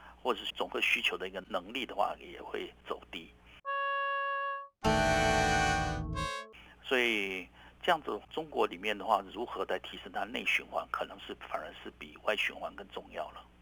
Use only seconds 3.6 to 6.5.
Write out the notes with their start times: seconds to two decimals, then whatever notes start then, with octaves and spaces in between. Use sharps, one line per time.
3.67 C#5
4.84 D#1 A1 D#3 A3 B3 D4 F#4 G5
6.15 C5 C#5